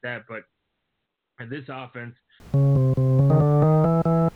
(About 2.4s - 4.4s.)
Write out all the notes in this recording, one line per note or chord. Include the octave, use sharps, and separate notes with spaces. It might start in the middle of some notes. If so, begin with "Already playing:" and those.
C#3
C3
C3
C#3
D#3
D3
D#3
E3
E3